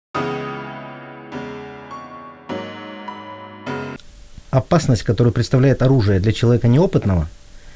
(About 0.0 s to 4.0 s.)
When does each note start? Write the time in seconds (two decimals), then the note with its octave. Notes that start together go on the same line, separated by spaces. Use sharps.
0.15 C#2 C#3 E3 G#3 B3 D#6
1.32 E2 C#3 G#3
1.91 C#6
2.49 G#2 F#3 A#3
3.08 B5
3.66 F#2 C#3 G#3 B3